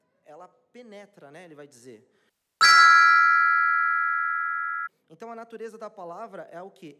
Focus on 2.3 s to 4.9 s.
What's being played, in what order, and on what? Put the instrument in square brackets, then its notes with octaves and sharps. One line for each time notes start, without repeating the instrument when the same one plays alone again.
[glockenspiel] E6 F6 G#6 B6 D7